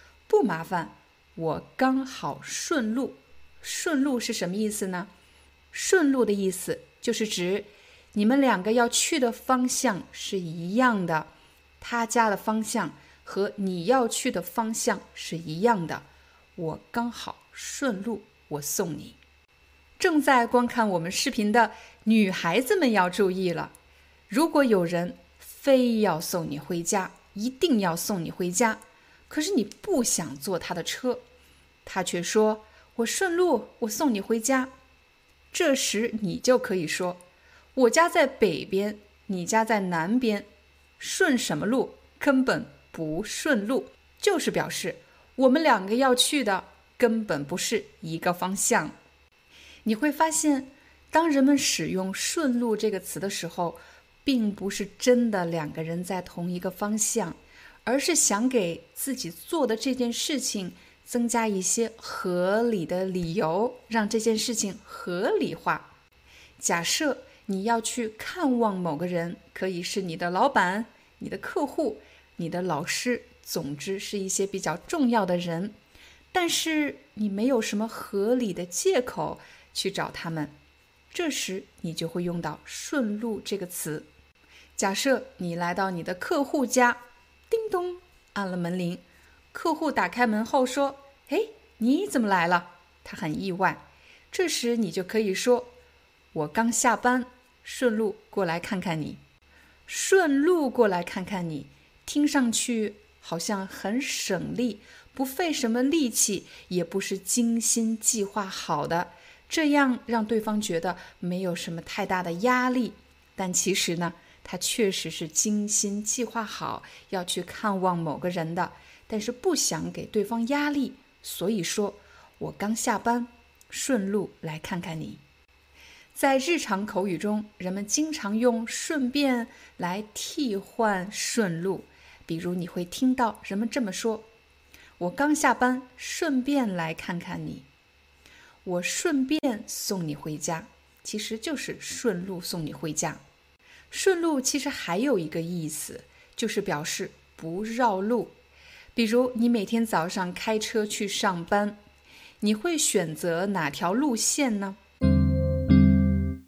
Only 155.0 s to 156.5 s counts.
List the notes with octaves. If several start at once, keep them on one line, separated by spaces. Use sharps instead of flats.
E2 D3 G3 C4 C5
E2 D3 G3 C4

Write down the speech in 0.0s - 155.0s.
：“不麻烦，我刚好顺路。”顺路是什么意思呢？顺路的意思就是指你们两个要去的方向是一样的，他家的方向和你要去的方向是一样的。我刚好顺路，我送你。正在观看我们视频的女孩子们要注意了，如果有人非要送你回家，一定要送你回家，可是你不想坐他的车，他却说：“我顺路，我送你回家。”这时你就可以说：“我家在北边，你家在南边，顺什么路？根本不顺路。”就是表示我们两个要去的根本不是一个方向。你会发现，当人们使用“顺路”这个词的时候，并不是真的两个人在同一个方向，而是想给自己做的这件事情增加一些合理的理由，让这件事情合理化。假设你要去看望某个人，可以是你的老板、你的客户、你的老师，总之是一些比较重要的人，但是你没有什么合理的借口。去找他们，这时你就会用到“顺路”这个词。假设你来到你的客户家，叮咚，按了门铃。客户打开门后说：“哎，你怎么来了？”他很意外。这时你就可以说：“我刚下班，顺路过来看看你。”顺路过来看看你，听上去好像很省力，不费什么力气，也不是精心计划好的。这样让对方觉得没有什么太大的压力，但其实呢，他确实是精心计划好要去看望某个人的，但是不想给对方压力，所以说我刚下班，顺路来看看你。在日常口语中，人们经常用“顺便”来替换“顺路”，比如你会听到人们这么说：“我刚下班，顺便来看看你。”我顺便送你回家，其实就是顺路送你回家。顺路其实还有一个意思，就是表示不绕路。比如你每天早上开车去上班，你会选择哪条路线呢？